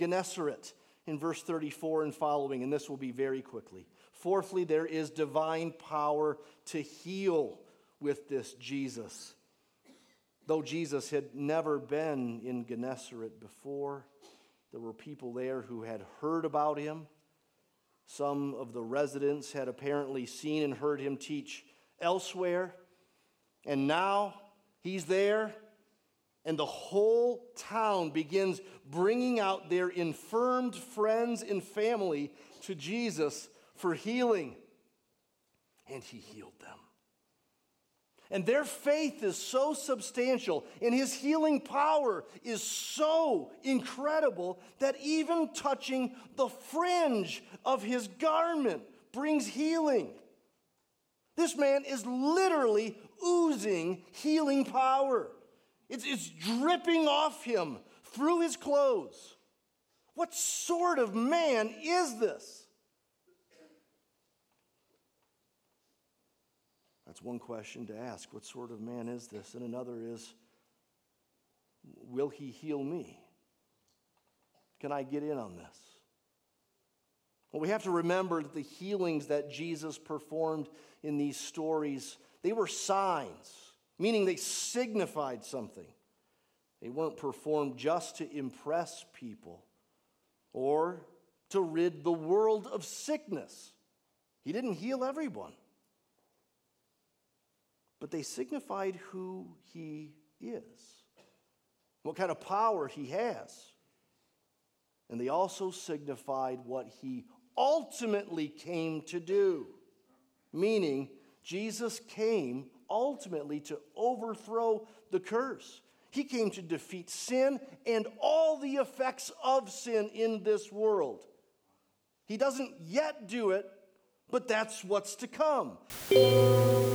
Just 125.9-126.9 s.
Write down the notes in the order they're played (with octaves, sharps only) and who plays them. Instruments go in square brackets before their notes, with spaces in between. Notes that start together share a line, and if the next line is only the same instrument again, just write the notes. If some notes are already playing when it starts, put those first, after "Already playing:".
[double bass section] A#2 B3 [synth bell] G4 C5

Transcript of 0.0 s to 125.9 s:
Gennesaret in verse 34 and following, and this will be very quickly. Fourthly, there is divine power to heal with this Jesus. Though Jesus had never been in Gennesaret before, there were people there who had heard about him. Some of the residents had apparently seen and heard him teach elsewhere. And now he's there, and the whole town begins bringing out their infirmed friends and family to Jesus for healing. And he healed them. And their faith is so substantial and his healing power is so incredible that even touching the fringe of his garment brings healing. This man is literally oozing healing power, it's, it's dripping off him through his clothes. What sort of man is this? That's one question to ask. What sort of man is this? And another is, will he heal me? Can I get in on this? Well, we have to remember that the healings that Jesus performed in these stories, they were signs, meaning they signified something. They weren't performed just to impress people or to rid the world of sickness. He didn't heal everyone but they signified who he is, what kind of power he has. And they also signified what he ultimately came to do, meaning Jesus came ultimately to overthrow the curse. He came to defeat sin and all the effects of sin in this world. He doesn't yet do it, but that's what's to come.